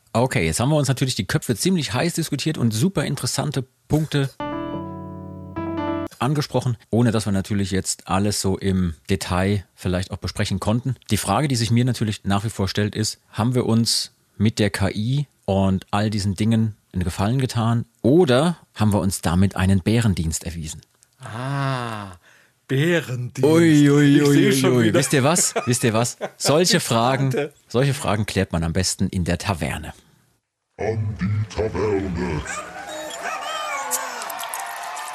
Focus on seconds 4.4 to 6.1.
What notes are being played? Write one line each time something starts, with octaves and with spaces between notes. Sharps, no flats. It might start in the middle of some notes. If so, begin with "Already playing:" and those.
Already playing: E1 E2 C#3 E3 D4
E4
F#2 D3 F#3 E4
F#2 E3 G#3 E4
E4
D4
E4